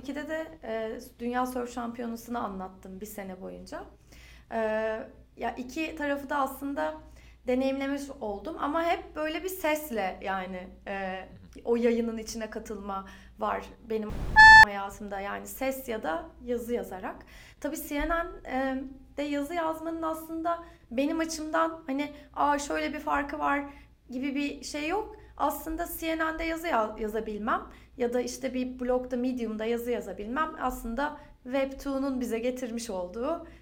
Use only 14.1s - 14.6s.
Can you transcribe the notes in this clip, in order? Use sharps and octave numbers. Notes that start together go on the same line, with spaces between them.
A5